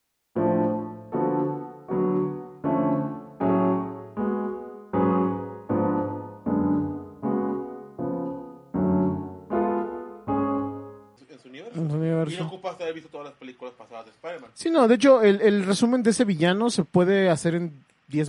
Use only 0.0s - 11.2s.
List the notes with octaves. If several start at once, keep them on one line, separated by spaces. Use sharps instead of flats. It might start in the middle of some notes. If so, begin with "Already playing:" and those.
A2 F3 A3 D4
D3 F3 B3 F#4 A4
D3 F#3 B3 F#4
D3 F3 A3 C#4
A2 F#3 A3 C#4 G#4
G#3 B3 F#4
G#2 F#3 C#4 G#4 B4
G#2 F3 B3 D4
F#2 D3 G#3 B3 D4
C#3 G#3 B3 F#4
C#3 F3 B3
F#2 D3 F#3 A3 C#4
G#3 B3 F4 A4
G#2 G#3 C#4 G#4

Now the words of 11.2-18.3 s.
su, en su universo. En su universo. Y no ocupas haber visto todas las películas pasadas de Spider-Man. Sí, no, de hecho, el, el resumen de ese villano se puede hacer en 10